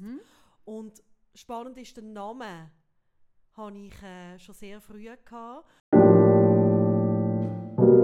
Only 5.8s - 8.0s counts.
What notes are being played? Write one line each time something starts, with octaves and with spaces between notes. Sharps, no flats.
A2 F3 A#3 D4 G4
B2 G3 A#3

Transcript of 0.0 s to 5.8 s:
mhm. Und spannend ist, der Name habe ich äh, schon sehr früh gehabt.